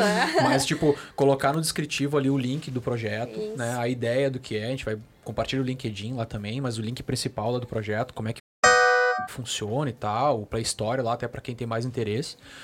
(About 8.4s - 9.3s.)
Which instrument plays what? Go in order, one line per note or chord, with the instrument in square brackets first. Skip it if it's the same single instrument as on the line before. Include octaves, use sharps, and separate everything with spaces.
[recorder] B4 [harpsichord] D#5 [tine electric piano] F#5 D6 G6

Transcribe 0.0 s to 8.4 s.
né? Mas, tipo, colocar no descritivo ali o link do projeto, Isso. né, a ideia do que é, a gente vai compartilha o LinkedIn lá também, mas o link principal lá do projeto, como é que